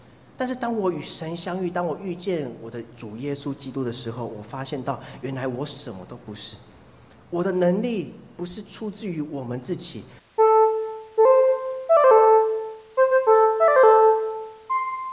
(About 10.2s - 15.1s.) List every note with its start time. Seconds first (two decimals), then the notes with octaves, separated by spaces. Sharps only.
10.38 A4
11.17 A4
11.25 C5
11.89 E5
11.97 D5
12.04 C5
12.11 A4
12.97 C5
13.11 C5
13.27 A4
13.60 E5
13.68 D5
13.76 C5
13.83 A4
14.70 C6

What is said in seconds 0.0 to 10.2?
但是当我与神相遇，当我遇见我的主耶稣基督的时候，我发现到原来我什么都不是，我的能力不是出自于我们自己，